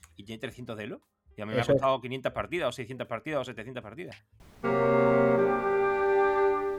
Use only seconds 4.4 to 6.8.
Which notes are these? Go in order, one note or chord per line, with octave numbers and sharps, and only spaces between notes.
C3 F#3 A#3
D4 G4